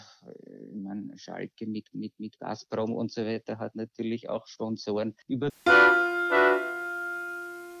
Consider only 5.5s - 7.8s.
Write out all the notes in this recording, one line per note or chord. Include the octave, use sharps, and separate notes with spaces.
D4 F4 F#4 B4 D5
D4 F#4 B4 E5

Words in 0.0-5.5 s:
äh, man Schalke mit, mit, mit Gazprom und so weiter hat natürlich auch Sponsoren, über